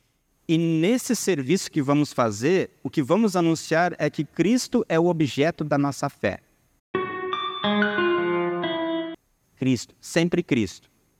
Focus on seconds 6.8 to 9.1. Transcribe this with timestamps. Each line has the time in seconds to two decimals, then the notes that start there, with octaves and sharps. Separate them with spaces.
6.95 F#4
7.33 D6
7.64 G#3
7.82 F#6
7.98 F4
8.18 F3
8.64 E4